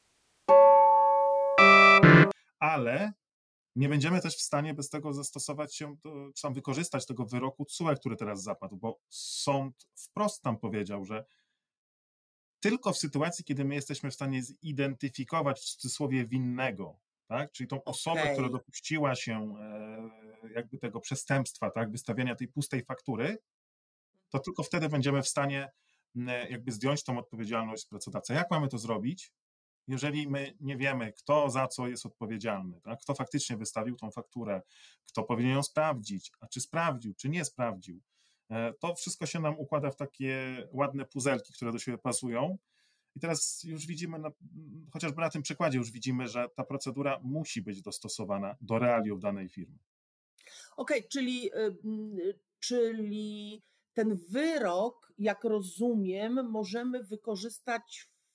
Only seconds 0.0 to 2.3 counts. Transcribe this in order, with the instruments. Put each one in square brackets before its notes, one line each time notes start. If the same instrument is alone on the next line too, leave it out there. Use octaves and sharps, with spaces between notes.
[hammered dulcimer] C#5 A5
[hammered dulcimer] G3 D#5 [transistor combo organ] E5 D6
[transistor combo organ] D3 E3 F3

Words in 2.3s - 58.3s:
ale nie będziemy też w stanie bez tego zastosować się, do, czy tam wykorzystać tego wyroku CUE, który teraz zapadł, bo sąd wprost tam powiedział, że tylko w sytuacji, kiedy my jesteśmy w stanie zidentyfikować w cudzysłowie winnego, tak? czyli tą osobę, okay. która dopuściła się e, jakby tego przestępstwa, tak? wystawiania tej pustej faktury, to tylko wtedy będziemy w stanie jakby zdjąć tą odpowiedzialność pracodawcy. Jak mamy to zrobić? jeżeli my nie wiemy, kto za co jest odpowiedzialny, tak? kto faktycznie wystawił tą fakturę, kto powinien ją sprawdzić, a czy sprawdził, czy nie sprawdził, e, to wszystko się nam układa w takie ładne puzelki, które do siebie pasują. I teraz już widzimy, na, chociażby na tym przykładzie, już widzimy, że ta procedura musi być dostosowana do realiów danej firmy. Okej, okay, czyli, czyli ten wyrok, jak rozumiem, możemy wykorzystać